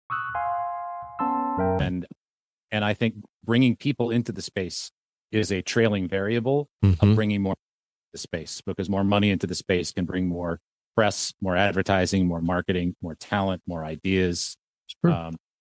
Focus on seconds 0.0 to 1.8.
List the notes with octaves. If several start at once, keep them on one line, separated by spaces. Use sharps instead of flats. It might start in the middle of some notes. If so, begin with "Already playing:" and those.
C#6 D#6 E6 F#6
F5 G#5 C6
B3 C#4 A5 C6 E6
F#2 A#4 E5 G5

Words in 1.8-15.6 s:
And and I think bringing people into the space is a trailing variable Mhm. of bringing more the space because more money into the space can bring more press, more advertising, more marketing, more talent, more ideas. Sure. Um,